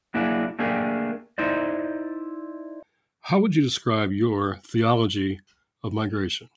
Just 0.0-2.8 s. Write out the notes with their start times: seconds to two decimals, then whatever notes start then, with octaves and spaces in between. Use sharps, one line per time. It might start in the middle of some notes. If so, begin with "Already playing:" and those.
0.14 F#3 A#3 D4 E4 G#4
0.59 A3 A#3 D4 G4 G#4 A#4
1.38 D#4 E4 C5 D5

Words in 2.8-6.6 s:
How would you describe your theology of migration?